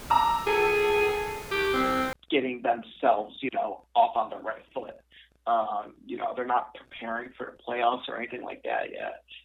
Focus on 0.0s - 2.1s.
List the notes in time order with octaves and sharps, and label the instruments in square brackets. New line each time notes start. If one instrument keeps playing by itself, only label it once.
[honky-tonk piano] A#5 D6 E6
[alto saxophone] G#4 [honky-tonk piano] A4
[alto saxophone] G4
C4